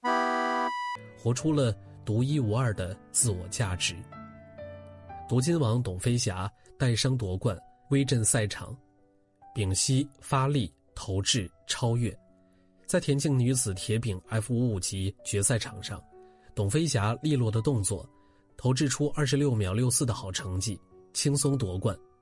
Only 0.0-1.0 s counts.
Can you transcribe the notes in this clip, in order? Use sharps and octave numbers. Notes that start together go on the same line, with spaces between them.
B3 E4 G4 B5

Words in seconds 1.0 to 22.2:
活出了。独一无二的自我价值。夺金王董飞霞带伤夺冠，威震赛场，屏息发力投掷超越，在田径女子铁饼 F 五五级决赛场上，董飞霞利落的动作，投掷出二十六秒六四的好成绩，轻松夺冠。